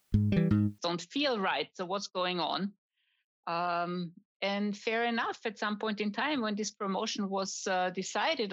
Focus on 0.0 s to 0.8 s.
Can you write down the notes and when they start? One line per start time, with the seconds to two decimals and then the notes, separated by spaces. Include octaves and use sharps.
0.14 G#2
0.32 E3 G3
0.51 G#2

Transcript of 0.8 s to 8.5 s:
don't feel right. So what's going on? Um, and fair enough at some point in time when this promotion was uh, decided